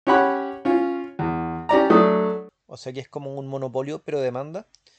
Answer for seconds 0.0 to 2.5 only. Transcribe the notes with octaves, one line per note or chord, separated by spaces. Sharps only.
C#4 G4 C#5 F#5 B5
C#4 F4
E2
C#4 G4 D5 A#5
F#3 A3 D4 D#6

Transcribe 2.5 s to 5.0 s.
o sea que es como un monopolio pero demanda,